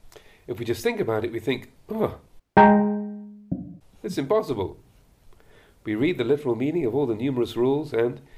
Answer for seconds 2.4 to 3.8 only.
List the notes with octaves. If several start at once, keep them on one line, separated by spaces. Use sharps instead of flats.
G#3 G5 A#5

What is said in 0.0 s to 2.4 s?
If we just think about it, we think, oh,